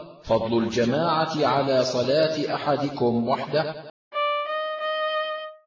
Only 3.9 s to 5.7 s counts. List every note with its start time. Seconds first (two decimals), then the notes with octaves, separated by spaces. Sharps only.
4.14 D5
4.47 D#5
4.80 D#5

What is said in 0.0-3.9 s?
فضل الجماعة على صلاة أحدكم وحده